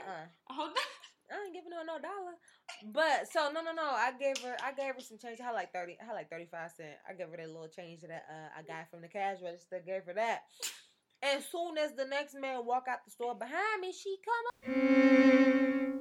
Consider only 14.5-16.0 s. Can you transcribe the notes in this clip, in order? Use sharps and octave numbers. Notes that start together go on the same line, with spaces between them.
C4 C#4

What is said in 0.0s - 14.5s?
Uh-uh. Hold on. I ain't giving her no dollar. But so no no no. I gave her I gave her some change. I like thirty. I had like thirty five cent. I gave her that little change that uh, I got from the cash register. Gave her that. As soon as the next man walk out the store behind me, she come